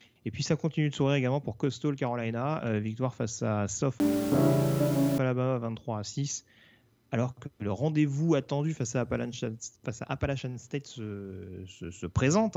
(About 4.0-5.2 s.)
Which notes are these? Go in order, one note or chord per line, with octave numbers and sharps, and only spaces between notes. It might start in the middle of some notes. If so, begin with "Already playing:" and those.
Already playing: A2 G3 D4
C#3 E3 G3 C#4 E4
D4
C#4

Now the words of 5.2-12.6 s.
Alabama 23 à 6, alors que le rendez-vous attendu face à Appalachian, face à Appalachian State se, se, présente,